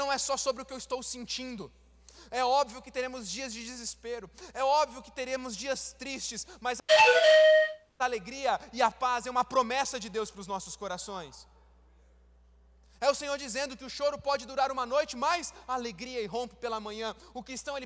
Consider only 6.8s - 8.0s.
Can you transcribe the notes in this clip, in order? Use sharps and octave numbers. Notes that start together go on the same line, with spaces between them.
D#5
A5
B4
E5
D#5